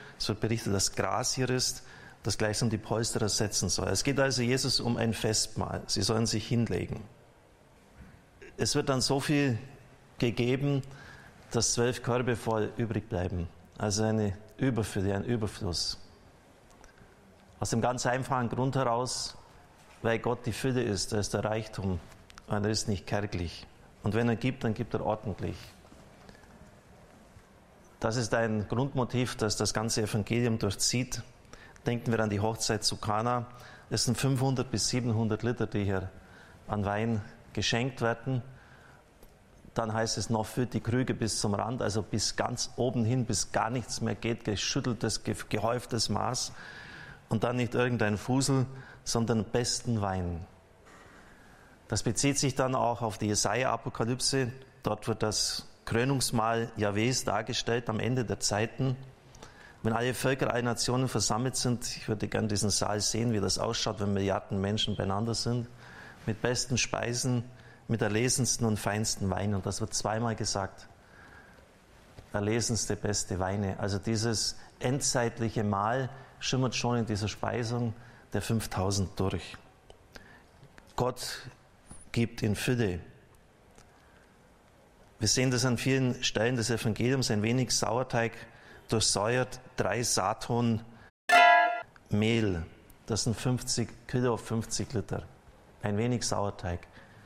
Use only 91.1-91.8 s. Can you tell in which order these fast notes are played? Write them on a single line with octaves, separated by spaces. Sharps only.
A5 F5 E4 B4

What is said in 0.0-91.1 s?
Es wird berichtet, dass Gras hier ist das gleichsam die Polster ersetzen soll. Es geht also Jesus um ein Festmahl. Sie sollen sich hinlegen. Es wird dann so viel gegeben, dass zwölf Körbe voll übrig bleiben. Also eine Überfülle, ein Überfluss. Aus dem ganz einfachen Grund heraus, weil Gott die Fülle ist, er ist der Reichtum und er ist nicht kärglich. Und wenn er gibt, dann gibt er ordentlich. Das ist ein Grundmotiv, das das ganze Evangelium durchzieht. Denken wir an die Hochzeit zu Kana. Es sind 500 bis 700 Liter, die hier an Wein geschenkt werden. Dann heißt es noch, füllt die Krüge bis zum Rand, also bis ganz oben hin, bis gar nichts mehr geht, geschütteltes, gehäuftes Maß. und dann nicht irgendein Fusel, sondern besten Wein. Das bezieht sich dann auch auf die Jesaja-Apokalypse. Dort wird das Krönungsmahl Jahwes dargestellt am Ende der Zeiten. Wenn alle Völker, alle Nationen versammelt sind, ich würde gerne diesen Saal sehen, wie das ausschaut, wenn Milliarden Menschen beieinander sind, mit besten Speisen, mit erlesensten und feinsten Wein. Und das wird zweimal gesagt. Erlesenste, beste Weine. Also dieses endzeitliche Mahl schimmert schon in dieser Speisung der 5000 durch. Gott gibt in Fülle. Wir sehen das an vielen Stellen des Evangeliums, ein wenig Sauerteig durchsäuert, drei Saton